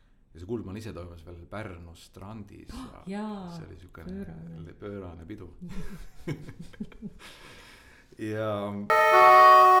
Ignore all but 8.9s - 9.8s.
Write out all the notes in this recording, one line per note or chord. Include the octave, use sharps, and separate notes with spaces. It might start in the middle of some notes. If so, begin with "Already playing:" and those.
Already playing: A4 D#5
F#4